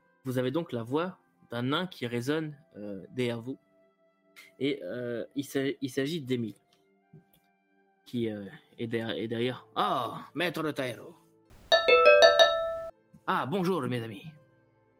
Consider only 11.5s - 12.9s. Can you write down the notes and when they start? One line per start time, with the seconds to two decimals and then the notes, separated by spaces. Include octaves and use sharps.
11.72 E5
11.88 B4
12.06 D5
12.22 E5
12.39 E5